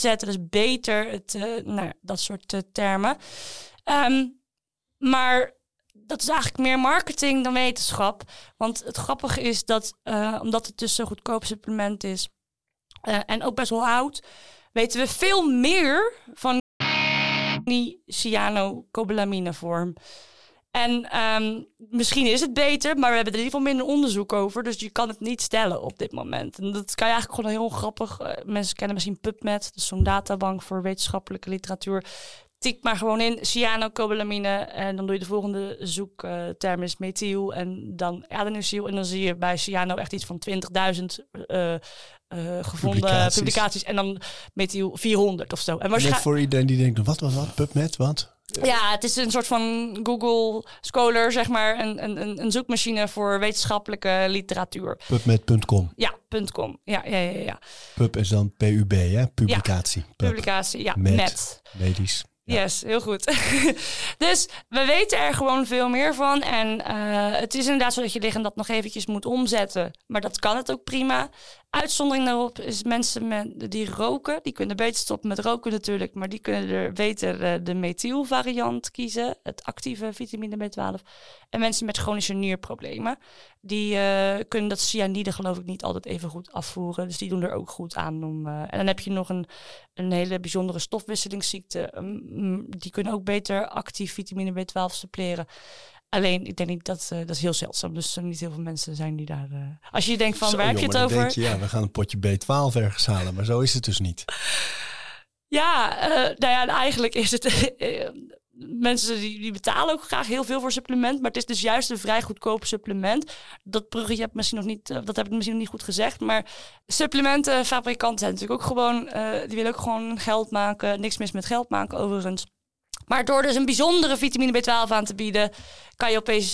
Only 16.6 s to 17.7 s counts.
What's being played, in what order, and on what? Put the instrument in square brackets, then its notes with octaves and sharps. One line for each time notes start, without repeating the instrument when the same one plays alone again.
[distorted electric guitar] C#2 D#4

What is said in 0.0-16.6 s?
zetten. Dat is beter. Het, eh, nou, dat soort eh, termen. Ehm, maar dat is eigenlijk meer marketing dan wetenschap. Want het grappige is dat, omdat het dus zo'n goedkoop supplement is en ook best wel oud, weten we veel meer van